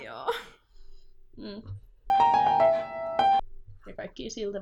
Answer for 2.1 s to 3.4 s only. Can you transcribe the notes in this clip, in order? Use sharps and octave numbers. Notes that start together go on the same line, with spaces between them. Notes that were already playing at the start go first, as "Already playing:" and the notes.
Already playing: G5
A#5
G#5
G5
E5
G5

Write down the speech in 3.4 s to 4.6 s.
Ja kaikki siltä